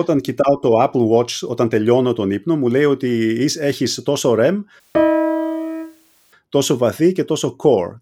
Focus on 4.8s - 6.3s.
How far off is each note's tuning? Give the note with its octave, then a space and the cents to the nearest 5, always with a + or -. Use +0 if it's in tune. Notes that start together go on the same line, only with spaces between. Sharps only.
E4 -40 D#5 -30